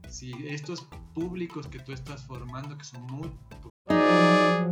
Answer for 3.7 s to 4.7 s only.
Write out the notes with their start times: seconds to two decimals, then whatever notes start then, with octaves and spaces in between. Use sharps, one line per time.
3.90 F3 F#3 D#4 G#4 D5